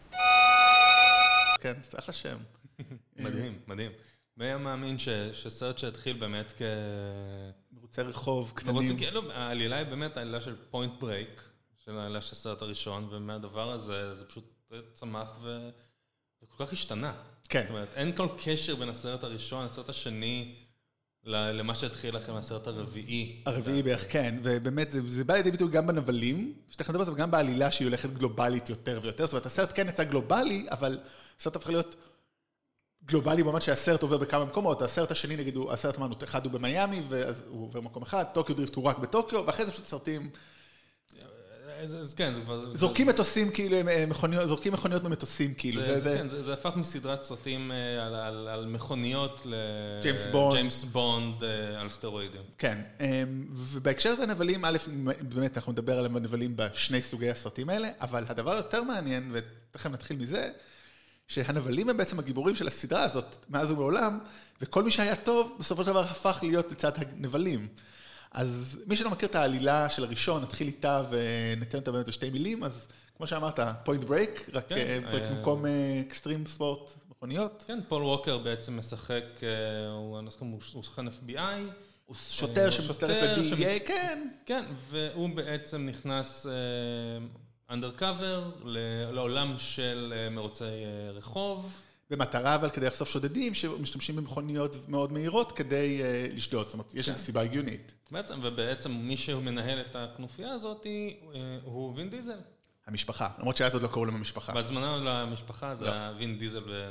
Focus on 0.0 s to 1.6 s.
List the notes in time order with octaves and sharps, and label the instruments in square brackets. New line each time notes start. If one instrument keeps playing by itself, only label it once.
[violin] F#5 D#6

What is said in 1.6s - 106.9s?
כן, זה אחלה שם. מדהים, מדהים. מי היה מאמין ש- שסרט שהתחיל באמת כ... מרוצי רחוב קטנים. כאילו, העלילה היא באמת העלילה של פוינט ברייק, של העלילה של הסרט הראשון, ומהדבר הזה זה פשוט צמח ו... וכל כך השתנה. כן. זאת אומרת, אין כל קשר בין הסרט הראשון לסרט השני למה שהתחיל לכם מהסרט הרביעי. הרביעי בערך, כן, ובאמת זה, זה בא לידי ביטוי גם בנבלים, שתכף נדבר על זה, וגם בעלילה שהיא הולכת גלובלית יותר ויותר, זאת אומרת, הסרט כן יצא גלובלי, אבל הסרט הפך להיות גלובלי במובן שהסרט עובר בכמה מקומות, הסרט השני נגיד, הוא, הסרט אמרנו, אחד הוא במיאמי, ואז הוא עובר מקום אחד, טוקיו דריפט הוא רק בטוקיו, ואחרי זה פשוט סרטים, אז, כן, זה כבר... זורקים מטוסים כאילו, זורקים מכוניות ממטוסים כאילו, כן, זה, הפך מסדרת סרטים אה, על, מכוניות ל... ג'יימס בונד. ג'יימס בונד אה, על סטרואידים. כן, אמ, ובהקשר הזה נבלים, א', באמת אנחנו נדבר על הנבלים בשני סוגי הסרטים האלה, אבל הדבר היותר מעניין, ותכף נתחיל מזה, שהנבלים הם בעצם הגיבורים של הסדרה הזאת מאז ומעולם, וכל מי שהיה טוב, בסופו של דבר הפך להיות לצד הנבלים. אז מי שלא מכיר את העלילה של הראשון, נתחיל איתה וניתן אותה באמת בשתי מילים, אז כמו שאמרת, פוינט ברייק, רק כן, אה, ברייק אה, במקום extreme sport מכוניות. כן, פול ווקר בעצם משחק, אה, הוא לא הוא שחקן FBI. הוא שוטר שמצטרף ל-DEA, כן. כן, והוא בעצם נכנס אנדרקאבר לעולם של אה, מרוצי אה, רחוב. במטרה אבל כדי לחשוף שודדים שמשתמשים במכוניות מאוד מהירות כדי אה, לשדוד, זאת אומרת, יש איזו סיבה הגיונית. בעצם, ובעצם מי שהוא מנהל את הכנופיה הזאת אה, הוא וין דיזל. המשפחה, למרות שאז עוד לא קראו להם המשפחה. בהזמנה למשפחה זה לא. וין דיזל